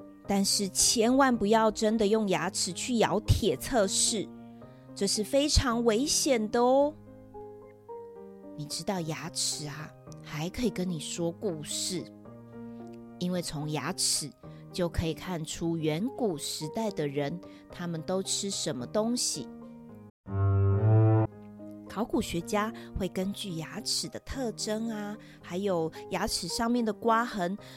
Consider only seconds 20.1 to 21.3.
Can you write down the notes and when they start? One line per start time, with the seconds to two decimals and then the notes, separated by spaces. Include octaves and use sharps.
20.28 G2
20.75 A2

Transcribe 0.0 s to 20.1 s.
但是千万不要真的用牙齿去咬铁测试。这是非常危险的哦！你知道牙齿啊，还可以跟你说故事，因为从牙齿就可以看出远古时代的人他们都吃什么东西。